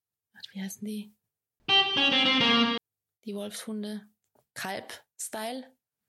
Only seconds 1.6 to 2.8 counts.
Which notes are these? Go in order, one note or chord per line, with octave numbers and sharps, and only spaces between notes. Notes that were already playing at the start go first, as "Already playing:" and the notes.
G4
C#4
C4
C4
A#3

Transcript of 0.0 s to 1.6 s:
wie heißen die?